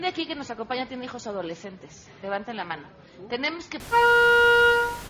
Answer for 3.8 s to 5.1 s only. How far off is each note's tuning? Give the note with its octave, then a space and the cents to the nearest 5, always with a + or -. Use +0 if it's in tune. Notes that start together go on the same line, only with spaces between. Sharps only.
A#4 +30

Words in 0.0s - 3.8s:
de aquí que nos acompaña tiene hijos adolescentes? Levanten la mano. Tenemos que